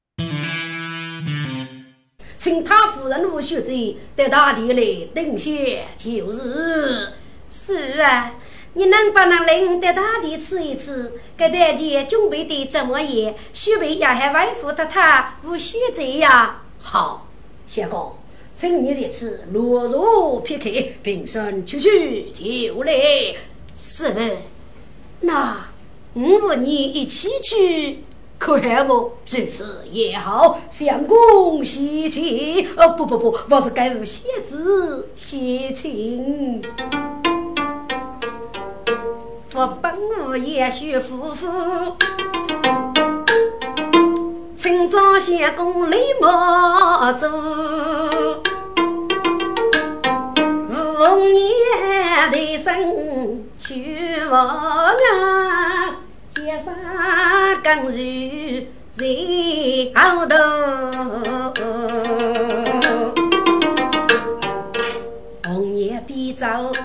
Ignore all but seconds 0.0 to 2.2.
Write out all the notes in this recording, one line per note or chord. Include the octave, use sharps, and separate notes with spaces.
E3
D3
E3
D3
C3